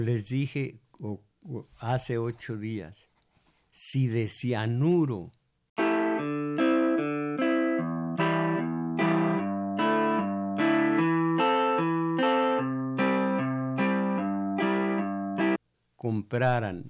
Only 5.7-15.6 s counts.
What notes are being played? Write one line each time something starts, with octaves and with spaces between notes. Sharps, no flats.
A3 E4 G4
D3
C4 E4
D3
C4 E4
E2
E3 G3 E4 G4
E2
E3 G3 E4 G4
G2
D3 A3 E4
G2
D3 A3 E4
E3
C4 A4
E3
C4 A4
C3
G3 C4 G4
C3
G3 C4 G4
G2
G3 E4 G4
G2
G3 E4 G4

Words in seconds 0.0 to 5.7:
les dije hace ocho días, si de cianuro